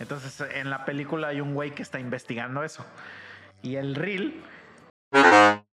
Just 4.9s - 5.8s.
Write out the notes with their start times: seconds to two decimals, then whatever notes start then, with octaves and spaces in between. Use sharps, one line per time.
5.14 C#3
5.23 F2
5.31 G#2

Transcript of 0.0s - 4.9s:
Entonces en la película hay un güey que está investigando eso. Y el reel